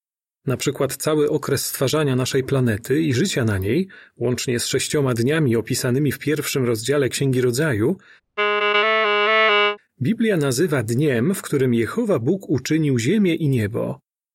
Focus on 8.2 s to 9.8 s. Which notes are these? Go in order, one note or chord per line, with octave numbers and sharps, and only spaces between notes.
G#3
G#3
G#3
A3
G#3
A3
G#3